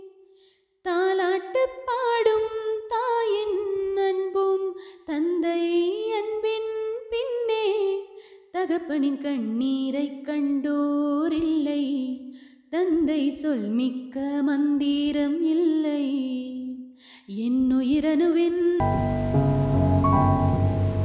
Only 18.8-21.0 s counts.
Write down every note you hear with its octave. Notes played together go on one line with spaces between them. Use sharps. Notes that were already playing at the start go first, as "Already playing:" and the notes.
Already playing: G1 G5 B5
G1
C#3
F#2
C#6
G1 G5 B5
G1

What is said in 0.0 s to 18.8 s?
தாலாட்டு பாடும் தாயின் அன்பும் தந்தை அன்பின் பின்னே தகப்பனின் கண்ணீரை கண்டோரில்லை. தந்தை சொல் மிக்க மந்திரம் இல்லை. என்னுயிரணுவின்